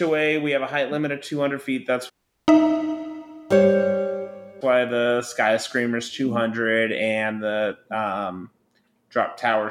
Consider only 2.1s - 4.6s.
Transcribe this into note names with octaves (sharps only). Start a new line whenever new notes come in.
D#4 E5
G3 C5 C#5